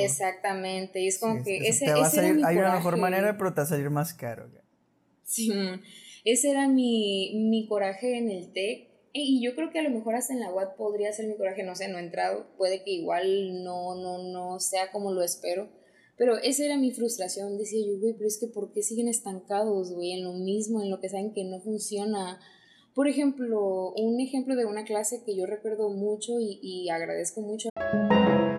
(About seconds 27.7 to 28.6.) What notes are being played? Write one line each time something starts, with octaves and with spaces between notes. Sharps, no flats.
C#5 E5
G#3
F#2 G#3 C4 B4 A#5
C#3 C#4 E4